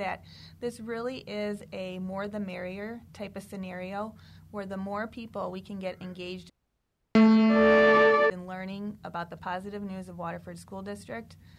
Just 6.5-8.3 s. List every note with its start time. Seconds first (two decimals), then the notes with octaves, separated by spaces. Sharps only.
7.15 A3
7.54 A4 D5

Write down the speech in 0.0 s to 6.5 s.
that. This really is a more the merrier type of scenario where the more people we can get engaged